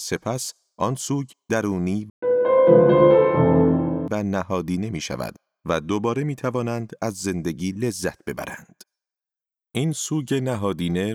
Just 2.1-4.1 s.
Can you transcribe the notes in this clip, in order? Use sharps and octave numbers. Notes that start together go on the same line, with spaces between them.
B4
C5
D2 D3 F3 B4
C5
A4
F1 F2 E3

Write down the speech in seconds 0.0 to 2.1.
سپس آن سوگ درونی